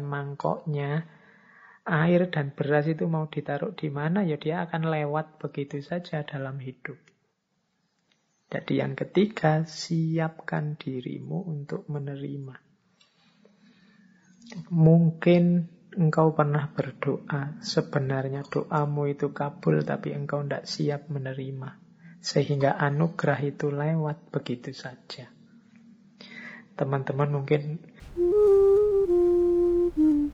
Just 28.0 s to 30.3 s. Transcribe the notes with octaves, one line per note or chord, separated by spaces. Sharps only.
F4
G#4
G4
G#4
G4
F4
D#4
D4